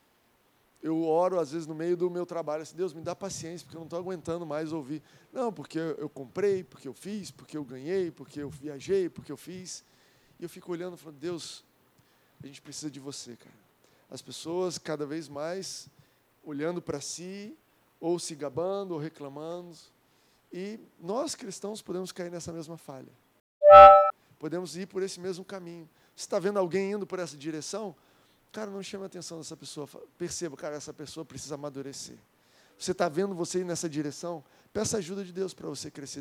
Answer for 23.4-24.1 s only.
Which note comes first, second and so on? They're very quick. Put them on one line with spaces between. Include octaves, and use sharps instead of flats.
D5 G5 E6